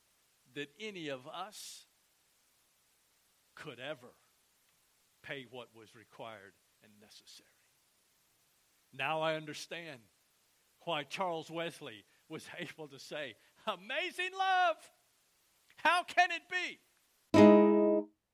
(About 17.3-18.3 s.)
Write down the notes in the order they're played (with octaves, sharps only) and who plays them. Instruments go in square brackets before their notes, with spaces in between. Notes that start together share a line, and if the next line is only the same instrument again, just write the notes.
[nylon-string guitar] G#3 D#4 E4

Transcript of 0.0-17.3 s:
that any of us could ever pay what was required and necessary. Now I understand why Charles Wesley was able to say, Amazing love! How can it be